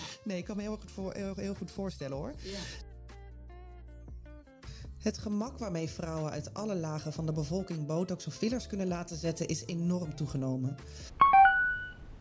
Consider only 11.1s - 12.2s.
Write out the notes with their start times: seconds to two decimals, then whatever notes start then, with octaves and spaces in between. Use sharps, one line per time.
11.21 C#6
11.33 G5
11.45 F#6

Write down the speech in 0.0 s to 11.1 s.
Nee, ik kan me heel goed, voor, heel, heel goed voorstellen hoor. Ja. Het gemak waarmee vrouwen uit alle lagen van de bevolking botox of fillers kunnen laten zetten is enorm toegenomen.